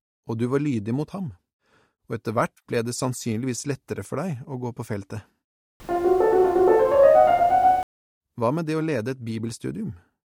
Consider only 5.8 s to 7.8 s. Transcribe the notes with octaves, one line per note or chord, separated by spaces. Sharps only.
F4
F#4
A4
F#4
F4
F#4
A4
C5
C#5
D#5
F#5
F5
F5
F#5
F#5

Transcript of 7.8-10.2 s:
Hva med det å lede et bibelstudium?